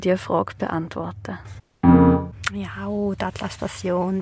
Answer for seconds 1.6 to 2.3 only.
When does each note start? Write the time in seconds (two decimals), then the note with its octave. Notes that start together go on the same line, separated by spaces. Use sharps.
1.83 F2
1.88 C#3
1.93 A#3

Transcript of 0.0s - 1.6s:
diese Frage zu beantworten.